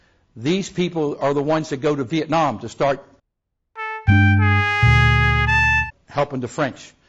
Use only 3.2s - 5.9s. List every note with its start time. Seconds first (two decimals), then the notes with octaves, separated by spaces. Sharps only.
3.77 A4
4.08 G2 G#3 D4 G5
4.40 G#4
4.82 D2 A#2
5.48 A5